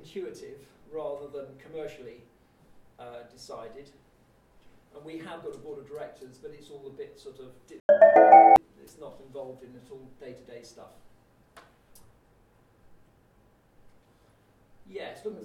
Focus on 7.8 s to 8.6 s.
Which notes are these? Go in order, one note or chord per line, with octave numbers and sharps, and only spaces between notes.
D5
E5
E4 A4 C5 F#5
G5